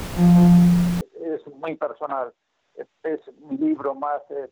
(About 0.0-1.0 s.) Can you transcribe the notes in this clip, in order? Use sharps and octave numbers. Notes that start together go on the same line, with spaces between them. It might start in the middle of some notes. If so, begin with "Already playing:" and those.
F3